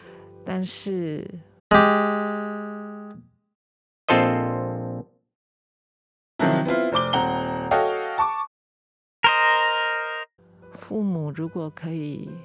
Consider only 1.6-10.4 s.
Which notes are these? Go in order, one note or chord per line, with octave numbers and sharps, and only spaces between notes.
G#3 G4
A#1 C4 F4 A4 C5 D#5
C3 D#3 F3 F#3 E4
B3 C4 E4 F4
F1 C5 D6 G7
D#1 C4 F#5 A#5 G7
F#4 A4 C#5 D#5 F5 G5
A5 C#6 D6
A#4 C5 D#5